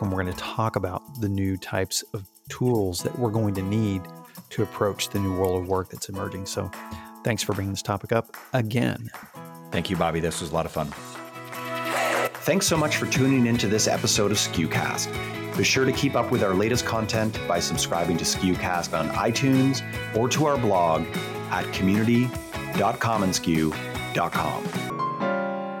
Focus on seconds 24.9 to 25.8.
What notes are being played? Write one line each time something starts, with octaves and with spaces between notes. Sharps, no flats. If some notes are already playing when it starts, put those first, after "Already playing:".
Already playing: C#3 E3 A#3 C#6
C6
G3 C#4 F4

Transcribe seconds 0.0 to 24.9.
and we're going to talk about the new types of tools that we're going to need to approach the new world of work that's emerging. So, thanks for bringing this topic up again. Thank you, Bobby. This was a lot of fun. Thanks so much for tuning into this episode of SKUcast. Be sure to keep up with our latest content by subscribing to SKUcast on iTunes or to our blog at community.commonsku.com.